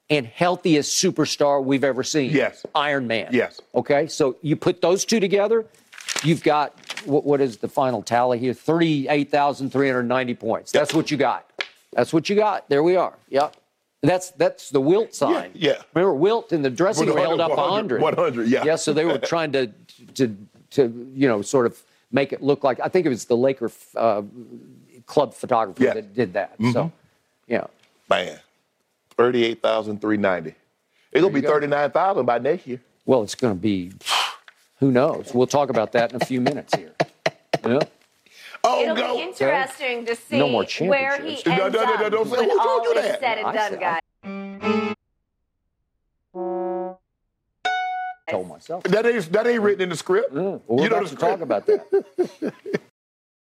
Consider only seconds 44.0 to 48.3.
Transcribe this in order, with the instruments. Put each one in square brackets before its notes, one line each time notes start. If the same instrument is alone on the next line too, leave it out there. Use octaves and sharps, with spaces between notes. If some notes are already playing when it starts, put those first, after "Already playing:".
[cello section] G3
A2 G#3 A3 G#4 A4
[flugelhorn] F#3 [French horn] F4
[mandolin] F#5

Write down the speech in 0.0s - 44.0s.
and healthiest superstar we've ever seen. Yes. Iron Man. Yes. Okay, so you put those two together, you've got what, what is the final tally here? 38,390 points. That's what you got. That's what you got. There we are. Yep. That's that's the Wilt sign. yeah. Remember Wilt in the dressing room held up 100, 100. 100, yeah. Yeah, so they were trying to to to you know sort of make it look like I think it was the Laker uh, club photographer Yeah. Mm-hmm. that did that. So, yeah. Man, 38,390. It's going to be go. 39,000 by next year. Well, it's going to be who knows. We'll talk about that in a few minutes here. Yeah. Oh, It'll go. be interesting to see No more where he ends. No, no, no, no, up don't say- when who told all you is that? said and I, done, said- guys.